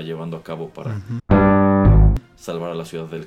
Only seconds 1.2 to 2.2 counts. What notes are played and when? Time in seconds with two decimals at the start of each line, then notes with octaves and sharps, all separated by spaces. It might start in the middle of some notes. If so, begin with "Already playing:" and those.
1.31 G2
1.85 G#1